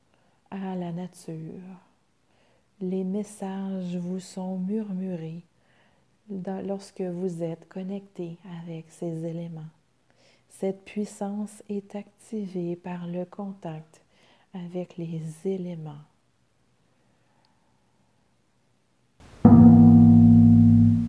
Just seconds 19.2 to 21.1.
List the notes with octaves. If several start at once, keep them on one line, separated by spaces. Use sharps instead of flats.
G#1 E3 A#3 B3